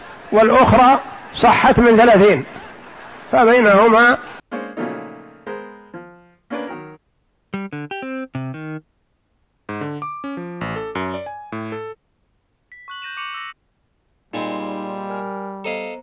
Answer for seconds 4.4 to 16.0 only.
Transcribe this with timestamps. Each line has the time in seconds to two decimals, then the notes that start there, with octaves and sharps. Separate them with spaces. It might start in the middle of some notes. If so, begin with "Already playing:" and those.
4.51 G#3 A#3 C#4 D4 C5 C#5
4.77 A#2 C#3 F3 F#3 A3 D#4
5.46 G#3 B3 A#4 C5
5.94 F3
6.50 A#3 B3 C#4 D4 A#4 B4
6.67 D#3 F#3 A#4
7.54 G3
7.73 D3
7.91 G4
8.02 C4
8.35 C3
8.54 D#3
9.69 G#2
9.81 D3
10.02 D6
10.24 C#4
10.37 F3
10.61 A1
10.76 A4
10.95 F#2
11.14 D5
11.26 G#5
11.52 A2
11.72 A4
12.72 B6
12.88 C#6 F#6 F#7
13.02 G6 A#6 D#7 E7
13.17 C#6 D6 C#7 D#7 F7 F#7
13.34 E6 A#6
14.34 A#2 G3 G#3 C4 D#4 B5
15.09 A#4 G#5 F6
15.64 B3 A4 C5 D#5 F5 A#5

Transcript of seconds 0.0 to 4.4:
والأخرى صحت من ثلاثين. فبينهما